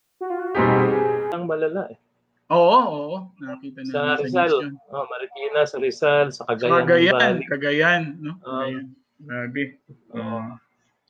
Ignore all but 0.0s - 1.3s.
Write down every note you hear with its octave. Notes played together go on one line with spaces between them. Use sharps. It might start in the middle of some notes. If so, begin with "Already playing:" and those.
F#4
F4
F#4
B2 G3 C4 D#4 G4 G#4